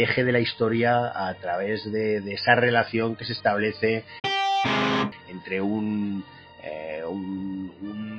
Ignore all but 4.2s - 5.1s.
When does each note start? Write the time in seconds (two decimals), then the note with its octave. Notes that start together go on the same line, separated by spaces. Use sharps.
4.25 G4
4.65 C3 G#3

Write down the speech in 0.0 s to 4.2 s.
eje de la historia a través de esa relación que se establece